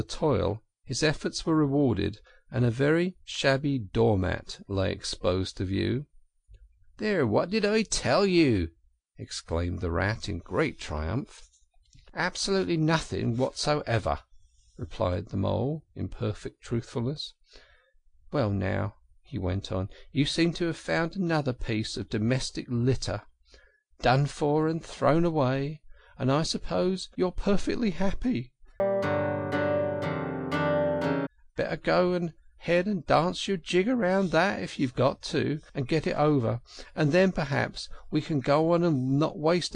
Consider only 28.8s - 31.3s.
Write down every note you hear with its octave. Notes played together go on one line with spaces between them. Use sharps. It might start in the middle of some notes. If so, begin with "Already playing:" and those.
Already playing: A#2 G3
G2 D3 F#3
G2 D3 F#3 D4
F2 C3 D#3
F2 C3 D#3 D4
C#3 E3 D#4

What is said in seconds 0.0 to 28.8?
toil his efforts were rewarded, and a very shabby door mat lay exposed to view. "There, what did I tell you?" exclaimed the Rat in great triumph. "Absolutely nothing whatsoever," replied the Mole in perfect truthfulness. "Well now," he went on, "you seem to have found another piece of domestic litter, done for and thrown away, and I suppose you're perfectly happy.